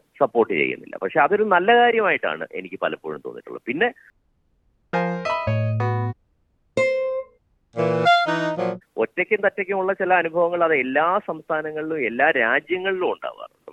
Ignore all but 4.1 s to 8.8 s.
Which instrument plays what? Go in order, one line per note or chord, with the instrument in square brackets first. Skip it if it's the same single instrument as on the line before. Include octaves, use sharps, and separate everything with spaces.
[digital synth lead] F3 [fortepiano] A#4 C5 G#5
[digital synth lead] D#5 [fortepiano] E5 B5
[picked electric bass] A2 [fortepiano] C#5
[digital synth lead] B3 [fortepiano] F#4
[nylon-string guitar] C5
[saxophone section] A#2 E3
F5
E3 D#4
A#2 F3 F#3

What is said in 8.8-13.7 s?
ഒറ്റയ്ക്കും തറ്റയ്ക്കുമുള്ള ചില അനുഭവങ്ങൾ അത് എല്ലാ സംസ്ഥാനങ്ങളിലും എല്ലാ രാജ്യങ്ങളിലും ഉണ്ടാവാറുണ്ട്.